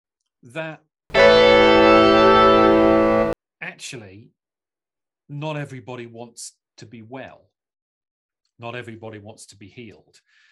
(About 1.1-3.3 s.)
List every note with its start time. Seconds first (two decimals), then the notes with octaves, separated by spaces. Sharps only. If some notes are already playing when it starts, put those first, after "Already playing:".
1.15 A2 E3 G4 A4 B4 C#5 E5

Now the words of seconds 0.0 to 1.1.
that